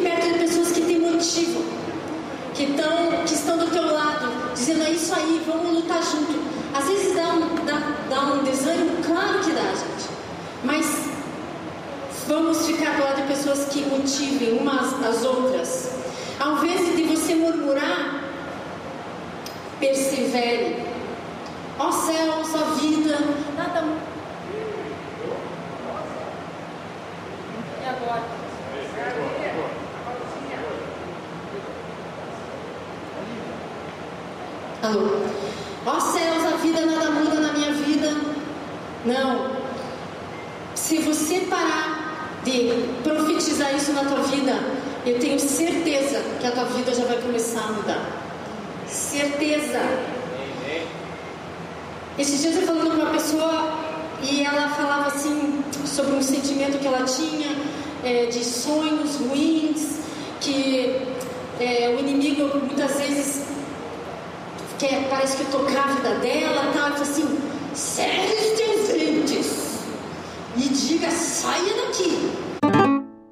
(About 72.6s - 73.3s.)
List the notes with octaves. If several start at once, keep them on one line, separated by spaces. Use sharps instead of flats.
D4
G3
D3
G4
C#4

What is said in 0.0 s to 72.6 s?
perto de pessoas que te motivam, que, tão, que estão do teu lado, dizendo é isso aí, vamos lutar junto. Às vezes dá um, dá, dá um desânimo, claro que dá, gente. Mas vamos ficar do lado de pessoas que motivem umas às outras. Ao invés de você murmurar, persevere. Ó céus, ó vida, nada. E agora? Alô? Ó céus, a vida nada muda na minha vida. Não. Se você parar de profetizar isso na tua vida, eu tenho certeza que a tua vida já vai começar a mudar. Certeza. Esses dias eu falando com uma pessoa e ela falava assim sobre um sentimento que ela tinha é, de sonhos ruins, que é, o inimigo muitas vezes quer, parece que tocar a vida dela, tal, e fala assim, teus dentes e diga, saia daqui.